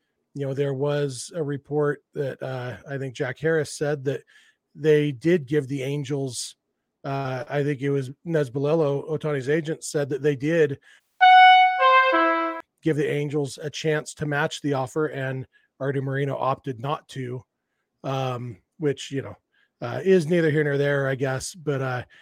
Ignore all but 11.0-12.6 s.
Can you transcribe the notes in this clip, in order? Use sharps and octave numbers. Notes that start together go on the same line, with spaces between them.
F#5
C5
E4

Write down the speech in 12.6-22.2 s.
give the Angels a chance to match the offer, and Artie Moreno opted not to, um, which you know uh, is neither here nor there, I guess. But uh,